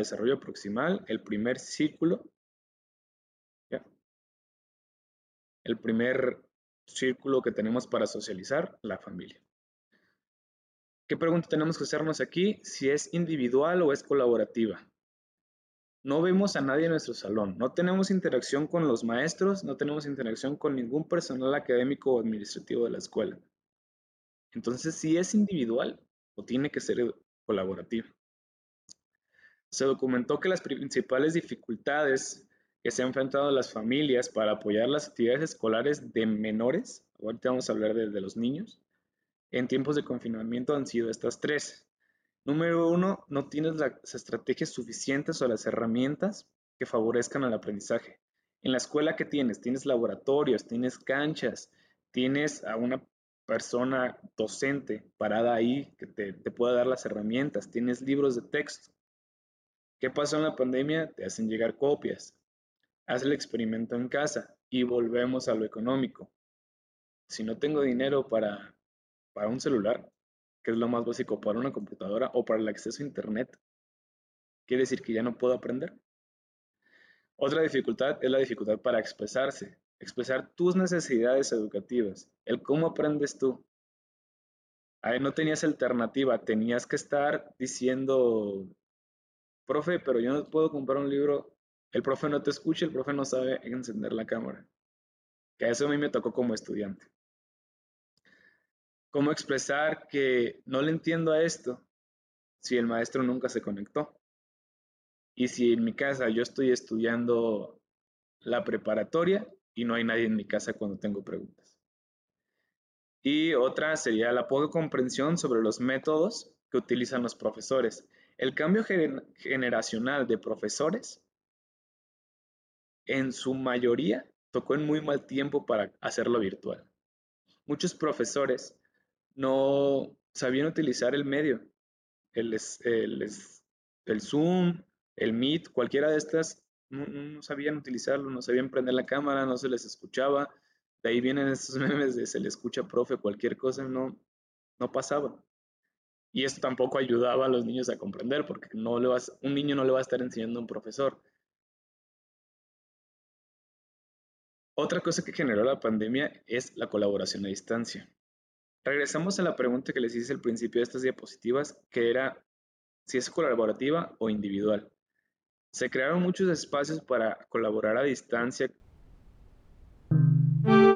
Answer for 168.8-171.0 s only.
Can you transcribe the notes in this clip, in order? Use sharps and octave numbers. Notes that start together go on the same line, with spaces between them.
C3 D#3
A3 G4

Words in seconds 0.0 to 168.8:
desarrollo proximal, el primer círculo. ¿ya? El primer círculo que tenemos para socializar, la familia. ¿Qué pregunta tenemos que hacernos aquí? Si es individual o es colaborativa. No vemos a nadie en nuestro salón, no tenemos interacción con los maestros, no tenemos interacción con ningún personal académico o administrativo de la escuela. Entonces, si es individual o tiene que ser colaborativo. Se documentó que las principales dificultades que se han enfrentado las familias para apoyar las actividades escolares de menores, ahorita vamos a hablar de los niños, en tiempos de confinamiento han sido estas tres. Número uno, no tienes las estrategias suficientes o las herramientas que favorezcan el aprendizaje. En la escuela que tienes, tienes laboratorios, tienes canchas, tienes a una persona docente parada ahí que te, te pueda dar las herramientas, tienes libros de texto. ¿Qué pasó en la pandemia? Te hacen llegar copias. Haz el experimento en casa y volvemos a lo económico. Si no tengo dinero para, para un celular, que es lo más básico para una computadora o para el acceso a Internet, quiere decir que ya no puedo aprender. Otra dificultad es la dificultad para expresarse, expresar tus necesidades educativas, el cómo aprendes tú. Ahí no tenías alternativa, tenías que estar diciendo, profe, pero yo no puedo comprar un libro, el profe no te escucha, el profe no sabe encender la cámara. Que eso a mí me tocó como estudiante cómo expresar que no le entiendo a esto si el maestro nunca se conectó. Y si en mi casa yo estoy estudiando la preparatoria y no hay nadie en mi casa cuando tengo preguntas. Y otra sería la poca comprensión sobre los métodos que utilizan los profesores. El cambio generacional de profesores, en su mayoría, tocó en muy mal tiempo para hacerlo virtual. Muchos profesores no sabían utilizar el medio, el, el, el Zoom, el Meet, cualquiera de estas, no, sabían utilizarlo, no sabían prender la cámara, no se les escuchaba. De ahí vienen estos memes de se le escucha profe, cualquier cosa, no, no pasaba. Y esto tampoco ayudaba a los niños a comprender, porque no le vas, un niño no le va a estar enseñando a un profesor. Otra cosa que generó la pandemia es la colaboración a distancia. Regresamos a la pregunta que les hice al principio de estas diapositivas, que era si es colaborativa o individual. Se crearon muchos espacios para colaborar a distancia,